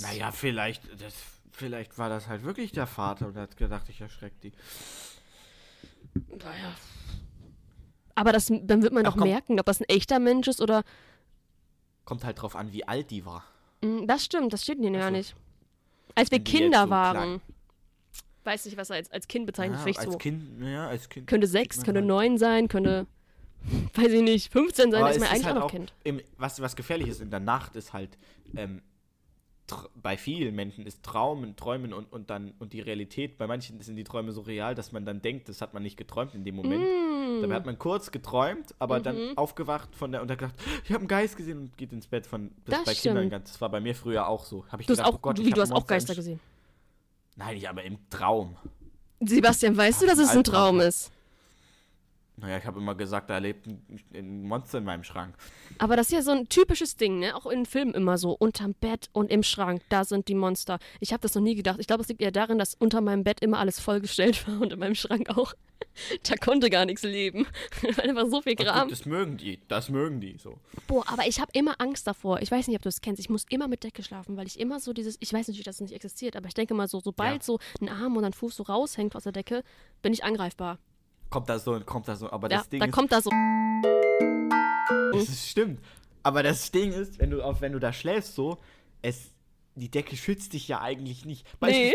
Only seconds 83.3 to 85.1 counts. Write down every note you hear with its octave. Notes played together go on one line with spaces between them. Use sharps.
A3 A5 B6 C#7
G#4 B4 E5
C7
A#3 D#4 C#7
A5 A#5 D6 F6 G6 B6
A#3 B4 D6 F6 F#6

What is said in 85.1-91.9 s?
ein- das ist, stimmt. Aber das Ding ist, wenn du auf, wenn du da schläfst so, es, die Decke schützt dich ja eigentlich nicht. Nee.